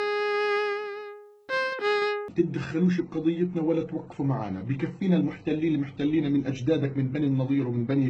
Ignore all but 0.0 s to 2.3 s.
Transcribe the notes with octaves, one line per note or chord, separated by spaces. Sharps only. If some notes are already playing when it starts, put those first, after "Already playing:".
Already playing: G#4
C5
G#4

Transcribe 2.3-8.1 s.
تتدخلوش بقضيتنا ولا توقفوا معنا بكفينا المحتلين المحتلين من أجدادك من بني النضير ومن بني